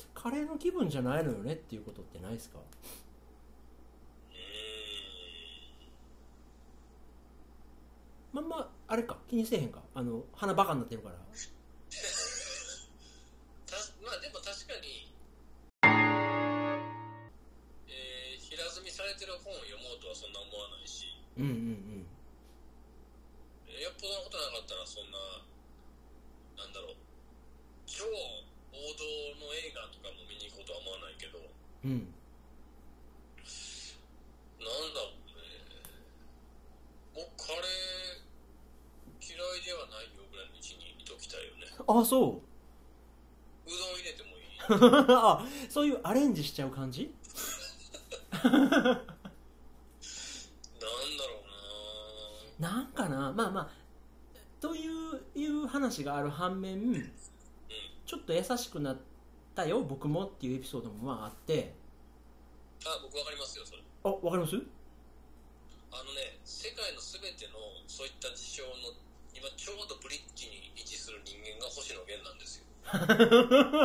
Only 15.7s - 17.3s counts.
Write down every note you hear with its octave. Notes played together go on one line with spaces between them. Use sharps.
A2 D4 G#4 C#5 A#5 C7